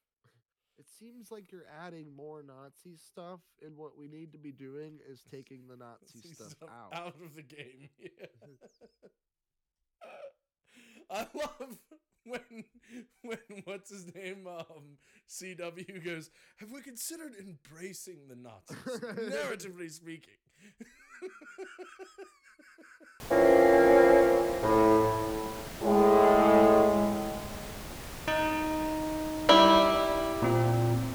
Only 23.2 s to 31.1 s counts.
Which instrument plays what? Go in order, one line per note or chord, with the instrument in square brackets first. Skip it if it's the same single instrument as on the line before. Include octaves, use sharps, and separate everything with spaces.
[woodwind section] E3 F3 A#3 C4 C#4
A2
[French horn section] A2 G#3
[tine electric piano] D#4
[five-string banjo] G3 E4
[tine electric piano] A#2 C4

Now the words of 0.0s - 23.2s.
It seems like you're adding more Nazi stuff, and what we need to be doing is taking the Nazi stuff, stuff out. out of the game. Yeah. I love when when what's his name um CW goes, "Have we considered embracing the Nazis, narratively speaking?"